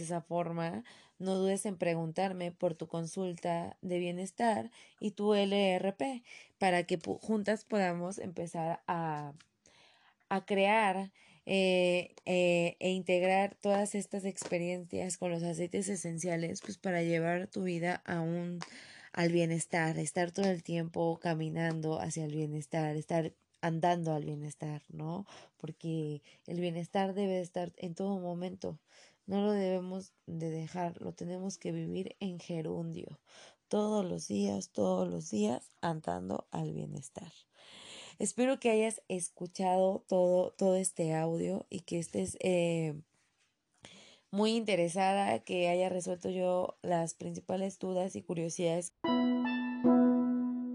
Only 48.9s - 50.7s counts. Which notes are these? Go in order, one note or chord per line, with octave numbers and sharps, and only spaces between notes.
B3 E4 B5
A5
B3 E4